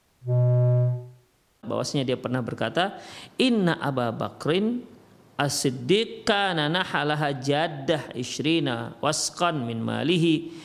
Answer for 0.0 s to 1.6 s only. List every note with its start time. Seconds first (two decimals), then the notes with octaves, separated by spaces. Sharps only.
0.24 B2